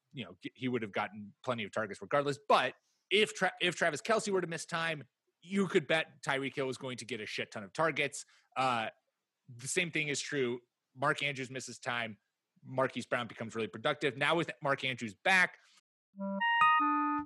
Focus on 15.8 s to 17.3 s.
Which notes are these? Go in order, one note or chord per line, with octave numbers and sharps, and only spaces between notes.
G3
A#5
D#6
D4